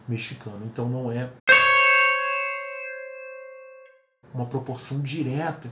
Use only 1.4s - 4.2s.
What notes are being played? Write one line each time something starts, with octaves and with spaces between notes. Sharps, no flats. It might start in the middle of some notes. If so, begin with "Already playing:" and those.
C5 C#5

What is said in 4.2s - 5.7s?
uma proporção direta